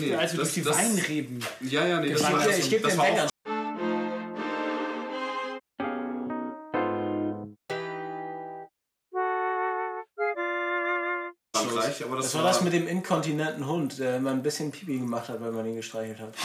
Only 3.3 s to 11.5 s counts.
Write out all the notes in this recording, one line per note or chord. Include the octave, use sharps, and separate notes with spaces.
A3 D4 A4
F3 A3 D#4 C5
A#3 D4 D#4 G4 A4 C5
C4 G#4 C5 C6
B1 B3 C#4 G4 G#4 F5
D#4
G#2 B3 D#4 F4 A4 C5
E3 D#4 G4 B4
F#4 A4
G#4 F5 F6
F4 D5 D6